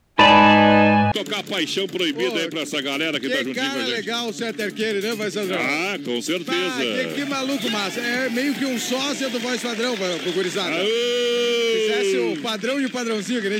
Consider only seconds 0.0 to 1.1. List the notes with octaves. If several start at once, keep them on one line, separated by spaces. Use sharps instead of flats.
G#2 D#4 B4 D5 G#5 A5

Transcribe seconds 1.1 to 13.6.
tocar Paixão Proibida Pô, aí pra essa galera que, tá Que juntinho com cara a gente. legal o Sete Arqueiro, né, Voz Padrão? Ah, com certeza. Que, que maluco massa. É meio que um sósia do Voz Padrão, gurizada. Fizesse o padrão e o padrãozinho, que nem